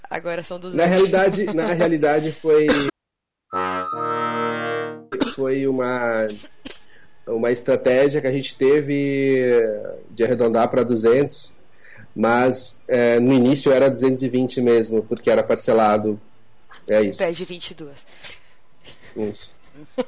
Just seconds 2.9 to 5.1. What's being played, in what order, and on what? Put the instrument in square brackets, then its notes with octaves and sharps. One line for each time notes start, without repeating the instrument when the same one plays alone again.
[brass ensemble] F#2 [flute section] D#6 E6
[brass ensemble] A#2 D#3 A#3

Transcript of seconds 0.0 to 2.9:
Agora são 200. Na realidade, na realidade foi,